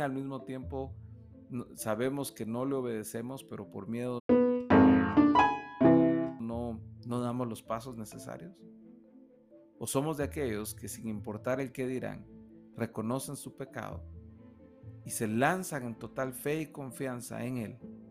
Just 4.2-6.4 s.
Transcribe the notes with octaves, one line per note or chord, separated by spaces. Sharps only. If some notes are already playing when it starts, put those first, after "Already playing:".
B3
G#1 F2
D4
G#5 B5
C3 E3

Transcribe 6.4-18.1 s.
no, no damos los pasos necesarios. ¿O somos de aquellos que sin importar el que dirán, reconocen su pecado y se lanzan en total fe y confianza en Él